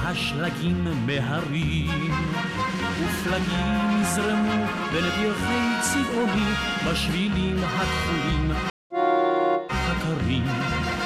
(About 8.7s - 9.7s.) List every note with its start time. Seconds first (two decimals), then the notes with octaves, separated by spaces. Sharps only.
8.93 D#3 F#3 F4 F#4 F5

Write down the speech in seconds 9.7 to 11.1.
הקרים.